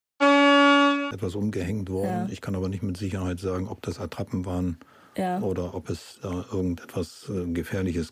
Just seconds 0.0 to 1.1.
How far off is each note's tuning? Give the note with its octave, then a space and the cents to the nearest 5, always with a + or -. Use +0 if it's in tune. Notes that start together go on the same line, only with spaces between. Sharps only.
C#4 +40